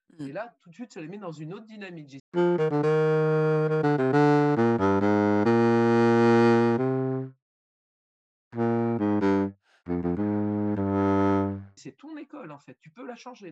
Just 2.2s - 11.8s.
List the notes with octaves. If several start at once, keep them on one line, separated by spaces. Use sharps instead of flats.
F3
D#3
D3
D#3
D#3
D3
C3
D3
A#2
G2
G#2
A#2
C3
A#2
G#2
G2
F2
F2
G#2
G2